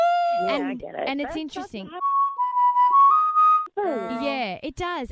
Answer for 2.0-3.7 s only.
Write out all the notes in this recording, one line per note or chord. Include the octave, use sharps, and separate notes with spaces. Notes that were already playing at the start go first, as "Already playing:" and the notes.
Already playing: C#6
B5
B5
B5
C#6
D#6
D#6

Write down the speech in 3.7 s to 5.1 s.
Yeah, it does.